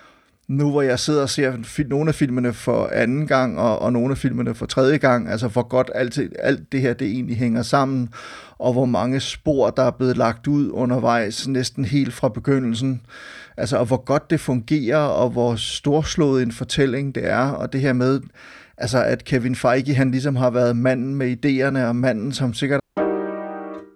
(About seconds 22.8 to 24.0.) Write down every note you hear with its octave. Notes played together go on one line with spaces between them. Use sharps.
G3 D#4 E4 F#4 G4 A#4